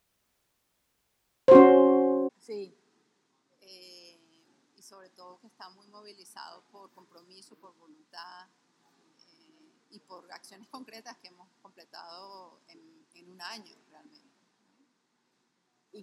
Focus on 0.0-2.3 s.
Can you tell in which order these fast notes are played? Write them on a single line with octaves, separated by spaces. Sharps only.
C5 F#4 C#4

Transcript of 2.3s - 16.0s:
Sí. eh, y sobre todo que está muy movilizado por compromiso, por voluntad eh, y por acciones concretas que hemos completado en, en un año realmente. ¿Y